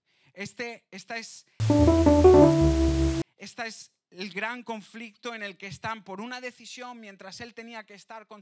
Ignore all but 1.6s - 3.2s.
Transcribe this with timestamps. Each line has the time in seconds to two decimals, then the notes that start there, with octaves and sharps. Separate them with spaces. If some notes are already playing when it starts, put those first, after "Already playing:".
Already playing: A2
1.70 D4
1.79 E2
1.87 E4
2.06 E2 D4
2.24 F#4
2.33 D3 D4
2.42 E4
2.61 C#2
2.88 C#3